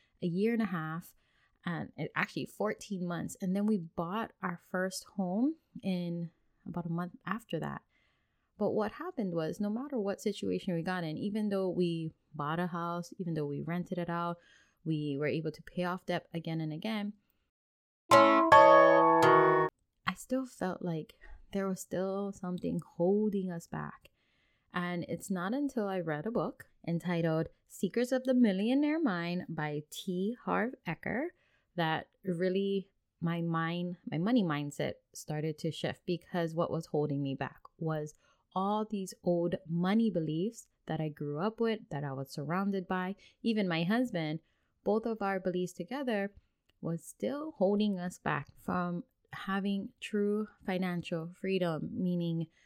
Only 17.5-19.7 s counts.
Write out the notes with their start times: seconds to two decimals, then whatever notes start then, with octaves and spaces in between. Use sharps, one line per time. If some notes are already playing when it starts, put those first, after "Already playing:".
18.11 A3 C#4 E4 C6
18.52 E3 C#5 D#5 A5 C#6 G#6
19.23 D#3 F#4